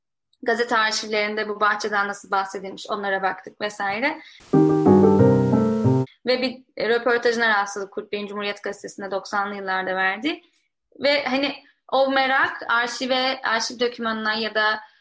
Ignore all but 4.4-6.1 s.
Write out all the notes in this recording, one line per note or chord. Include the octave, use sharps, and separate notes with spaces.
D#3 G4
G4
G2 F#4 G#4
G4 A4
C3 A#4 C5
A3
C3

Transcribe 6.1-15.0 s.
Ve bir röportajına rastladık Kurt Bey'in Cumhuriyet Gazetesi'nde 90'lı yıllarda verdi. Ve hani o merak arşive, arşiv dokümanına ya da